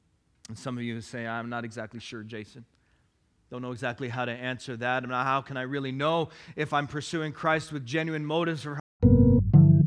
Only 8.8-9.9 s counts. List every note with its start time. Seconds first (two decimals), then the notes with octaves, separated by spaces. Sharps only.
9.03 G#1 F#2 C3 A#3 B3
9.54 G2 D3 E3 F3